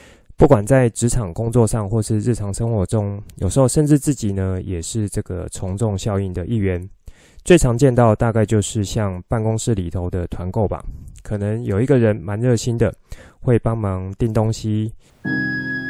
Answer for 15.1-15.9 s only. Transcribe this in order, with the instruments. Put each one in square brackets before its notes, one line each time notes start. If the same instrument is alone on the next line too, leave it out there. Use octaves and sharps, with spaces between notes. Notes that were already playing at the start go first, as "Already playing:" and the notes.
[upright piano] F2 C3 D#3 G3 [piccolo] G#6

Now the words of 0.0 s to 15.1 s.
不管在职场工作上，或是日常生活中，有时候甚至自己呢也是这个从众效应的一员。最常见到大概就是像办公室里头的团购吧，可能有一个人蛮热心的，会帮忙订东西，